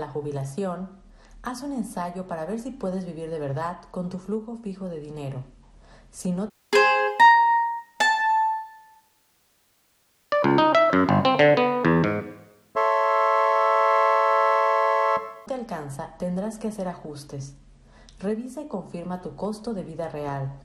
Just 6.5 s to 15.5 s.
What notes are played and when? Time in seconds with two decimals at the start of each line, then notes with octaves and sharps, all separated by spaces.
6.73 G#4 C5
7.20 A#5
8.00 A5
10.32 D5
10.44 C#2
10.58 D#4
10.75 E5
10.93 F#2
11.09 G1
11.25 C4
11.39 D3
11.57 B3
11.85 E2
12.04 G#2
12.76 A4 C#5 E5 C6